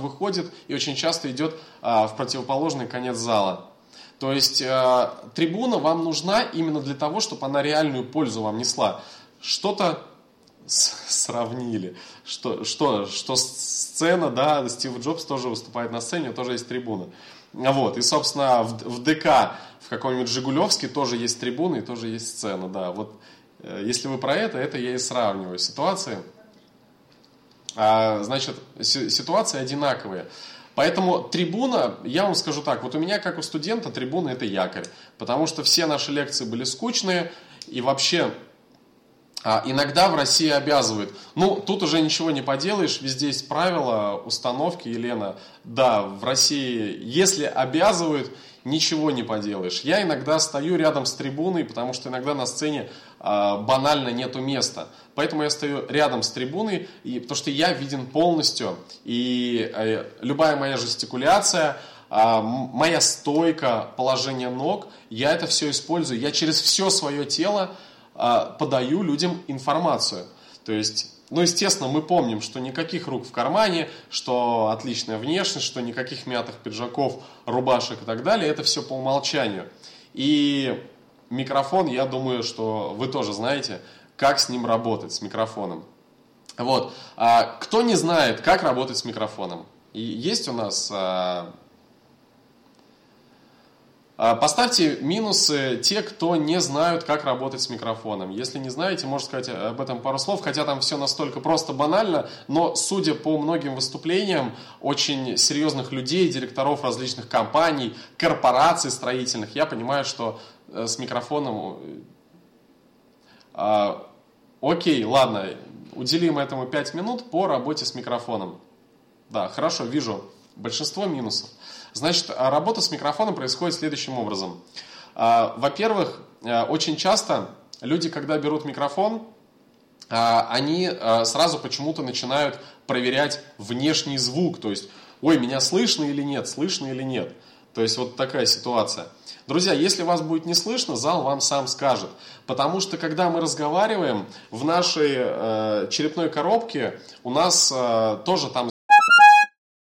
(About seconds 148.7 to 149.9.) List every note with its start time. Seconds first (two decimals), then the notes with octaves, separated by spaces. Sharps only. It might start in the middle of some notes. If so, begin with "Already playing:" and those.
148.91 G#5
149.00 E6
149.10 F6
149.20 G#5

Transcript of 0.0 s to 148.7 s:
выходит и очень часто идет э, в противоположный конец зала. То есть э, трибуна вам нужна именно для того, чтобы она реальную пользу вам несла. Что-то сравнили, что, что, что сцена, да, Стив Джобс тоже выступает на сцене, тоже есть трибуна. Вот, и, собственно, в, в ДК в каком-нибудь Жигулевске тоже есть трибуны и тоже есть сцена, да. Вот э, если вы про это, это я и сравниваю ситуации. А, значит, ситуации одинаковые. Поэтому трибуна, я вам скажу так, вот у меня как у студента трибуна это якорь, потому что все наши лекции были скучные и вообще а, иногда в России обязывают. Ну, тут уже ничего не поделаешь, везде есть правила, установки, Елена. Да, в России, если обязывают, ничего не поделаешь. Я иногда стою рядом с трибуной, потому что иногда на сцене э, банально нету места. Поэтому я стою рядом с трибуной, и, потому что я виден полностью. И э, любая моя жестикуляция, а, моя стойка, положение ног, я это все использую. Я через все свое тело а, подаю людям информацию. То есть ну, естественно, мы помним, что никаких рук в кармане, что отличная внешность, что никаких мятых пиджаков, рубашек и так далее. Это все по умолчанию. И микрофон, я думаю, что вы тоже знаете, как с ним работать, с микрофоном. Вот. А кто не знает, как работать с микрофоном? И есть у нас а, Поставьте минусы те, кто не знают, как работать с микрофоном. Если не знаете, можете сказать об этом пару слов, хотя там все настолько просто банально, но судя по многим выступлениям очень серьезных людей, директоров различных компаний, корпораций строительных, я понимаю, что э, с микрофоном... Э, окей, ладно, уделим этому 5 минут по работе с микрофоном. Да, хорошо, вижу большинство минусов. Значит, а работа с микрофоном происходит следующим образом. А, во-первых, а, очень часто люди, когда берут микрофон, они сразу почему-то начинают проверять внешний звук. То есть, ой, меня слышно или нет, слышно или нет. То есть вот такая ситуация. Друзья, если вас будет не слышно, зал вам сам скажет. Потому что когда мы разговариваем, в нашей э, черепной коробке у нас э, тоже там